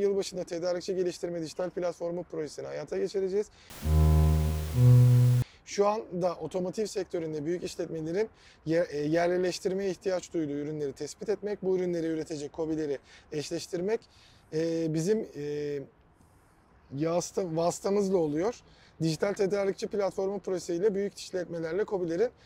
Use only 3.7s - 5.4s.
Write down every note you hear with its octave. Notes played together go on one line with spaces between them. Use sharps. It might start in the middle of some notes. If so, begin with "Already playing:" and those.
D#2
B2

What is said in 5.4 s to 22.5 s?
Şu anda otomotiv sektöründe büyük işletmelerin yer- e, yerleştirmeye ihtiyaç duyduğu ürünleri tespit etmek, bu ürünleri üretecek kobileri eşleştirmek e, bizim e, vasıtamızla oluyor. Dijital tedarikçi platformu projesiyle büyük işletmelerle kobilerin